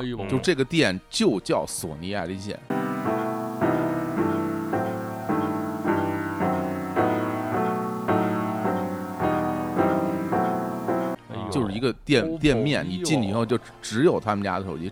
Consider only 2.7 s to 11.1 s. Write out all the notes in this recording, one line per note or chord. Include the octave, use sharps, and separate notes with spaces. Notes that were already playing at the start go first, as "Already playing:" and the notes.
Already playing: C3 D#3 G3 B3
B2 A3 E4
C2 C3 E3 B3 D#4
G2 E3 A3
A2 F#3 C4
G2 D#3 A3 E4
G2 E3 G3 D#4
F#2 D#3 F#3 C4
A2 F#3 B3 D#4
B2 F#3 A3
A2 F#3 A3 D#4
G2 F#3 C4
E2 B2 G3 D#4
F#2 E3 G3 C4 D#4
B2 F#3 A3 C4 E4
B2 F#3 C4 E4